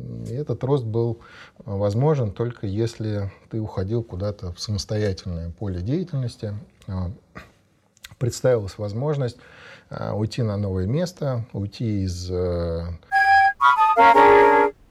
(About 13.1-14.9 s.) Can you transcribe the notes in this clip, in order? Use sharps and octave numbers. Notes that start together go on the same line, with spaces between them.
G5 G#6
B5 C#6 D#6 F6
A5 D#6
C#4 A#4 F5
C#4 D4 G#4 A#4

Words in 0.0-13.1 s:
И этот рост был возможен только если ты уходил куда-то в самостоятельное поле деятельности. А, представилась возможность уйти на новое место, уйти из э,